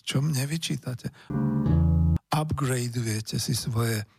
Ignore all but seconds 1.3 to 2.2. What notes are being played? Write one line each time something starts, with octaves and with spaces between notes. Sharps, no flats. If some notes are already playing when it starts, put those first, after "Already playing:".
Already playing: D2 C#3 G3 D4
E2 C#3 E3